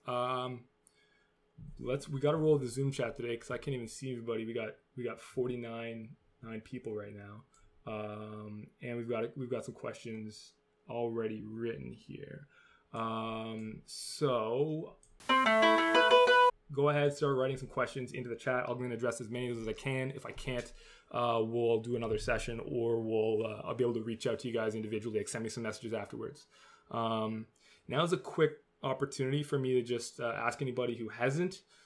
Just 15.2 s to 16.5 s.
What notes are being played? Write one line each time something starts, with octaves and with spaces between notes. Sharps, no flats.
C4
A3
E4
A3
B4
B4
B4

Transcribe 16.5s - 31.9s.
go ahead, start writing some questions into the chat. I'm going to address as many of those as I can. If I can't, uh, we'll do another session, or we'll uh, I'll be able to reach out to you guys individually. Like send me some messages afterwards. Um, now is a quick opportunity for me to just uh, ask anybody who hasn't.